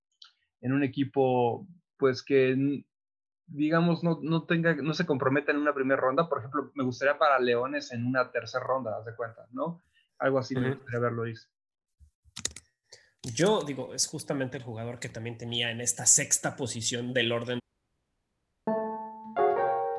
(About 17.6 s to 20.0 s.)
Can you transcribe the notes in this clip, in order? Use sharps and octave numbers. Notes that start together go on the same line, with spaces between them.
A3 A5
F#4 G#4 C#5 F5
A#4 C#5 G5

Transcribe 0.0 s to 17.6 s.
en un equipo, pues que digamos, no, no, tenga, no se comprometa en una primera ronda. Por ejemplo, me gustaría para Leones en una tercera ronda, haz de cuenta, ¿no? Algo así me gustaría verlo, Luis. Yo digo, es justamente el jugador que también tenía en esta sexta posición del orden